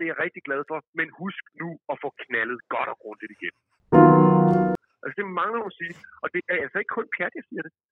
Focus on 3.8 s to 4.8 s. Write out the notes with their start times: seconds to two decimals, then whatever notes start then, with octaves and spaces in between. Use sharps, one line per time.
3.92 D#3 F#3 B3 F4